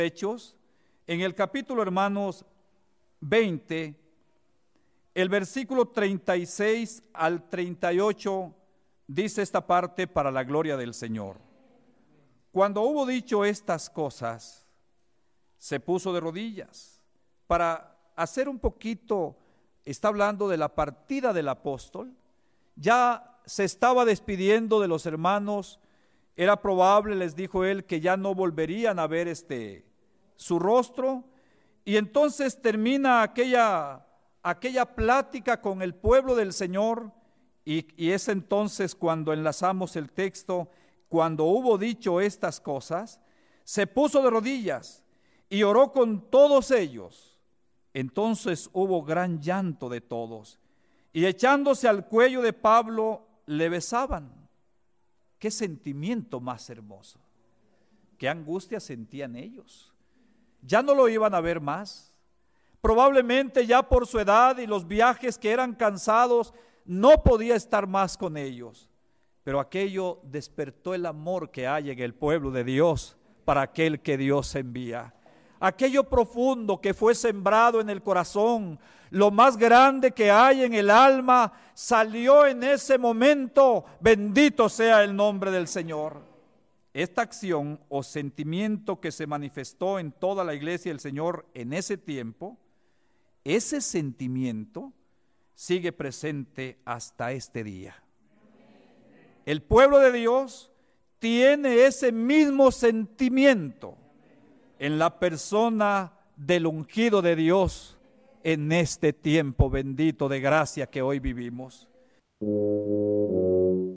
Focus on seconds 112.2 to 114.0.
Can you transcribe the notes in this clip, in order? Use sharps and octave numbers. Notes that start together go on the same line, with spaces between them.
G#2
G#2
F#2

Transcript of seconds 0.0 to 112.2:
Hechos, en el capítulo, hermanos, 20, el versículo 36 al 38 dice esta parte para la gloria del Señor. Cuando hubo dicho estas cosas, se puso de rodillas. Para hacer un poquito, está hablando de la partida del apóstol, ya se estaba despidiendo de los hermanos, era probable, les dijo él, que ya no volverían a ver este su rostro, y entonces termina aquella aquella plática con el pueblo del Señor y, es entonces cuando enlazamos el texto, cuando hubo dicho estas cosas, se puso de rodillas y oró con todos ellos. Entonces hubo gran llanto de todos y echándose al cuello de Pablo le besaban. Qué sentimiento más hermoso. Qué angustia sentían ellos. Ya no lo iban a ver más Probablemente ya por su edad y los viajes que eran cansados, no podía estar más con ellos. Pero aquello despertó el amor que hay en el pueblo de Dios para aquel que Dios envía. Aquello profundo que fue sembrado en el corazón, lo más grande que hay en el alma, salió en ese momento. Bendito sea el nombre del Señor. Esta acción o sentimiento que se manifestó en toda la iglesia del Señor en ese tiempo, ese sentimiento sigue presente hasta este día. El pueblo de Dios tiene ese mismo sentimiento en la persona del ungido de Dios en este tiempo bendito de gracia que hoy vivimos.